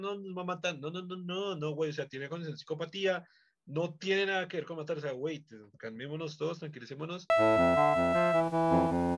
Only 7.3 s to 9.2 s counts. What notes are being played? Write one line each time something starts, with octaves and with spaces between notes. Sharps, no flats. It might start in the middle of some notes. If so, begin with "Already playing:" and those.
Already playing: E5
A2
F2
D3
F2
F3
E3
E3
F2
F2